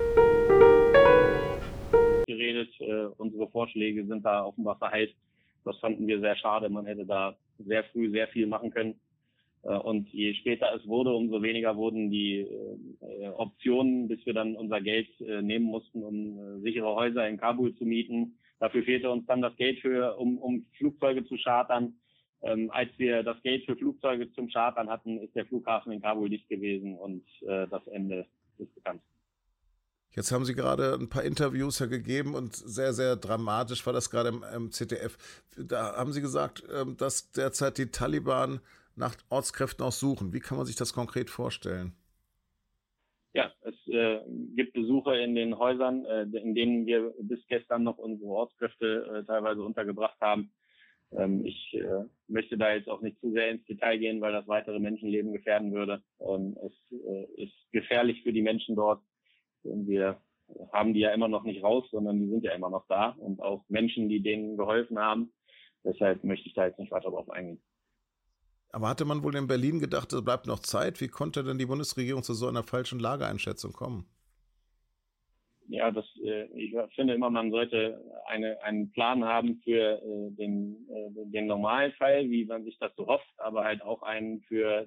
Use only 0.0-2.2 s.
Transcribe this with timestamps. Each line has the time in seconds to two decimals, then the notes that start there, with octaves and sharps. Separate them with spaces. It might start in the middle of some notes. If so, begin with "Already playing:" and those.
Already playing: A#4
0.17 A#4
0.50 G4
0.61 A#4
0.94 C#5
1.05 B4
1.93 A#4